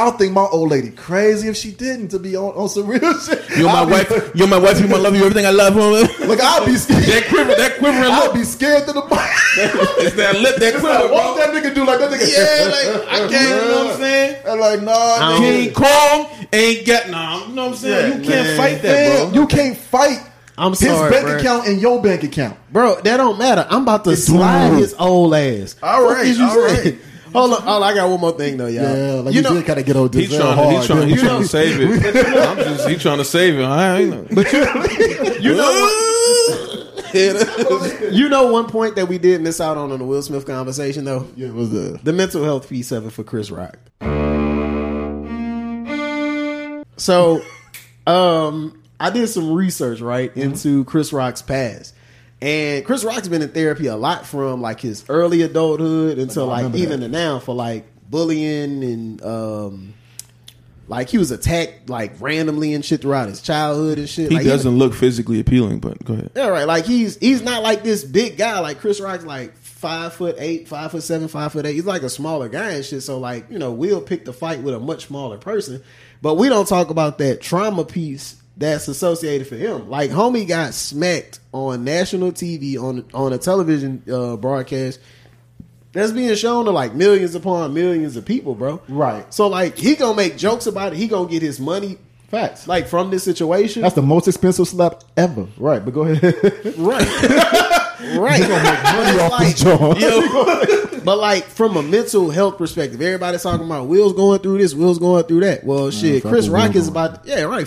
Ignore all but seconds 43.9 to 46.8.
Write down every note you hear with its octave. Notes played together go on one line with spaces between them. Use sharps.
D2
A#3
D4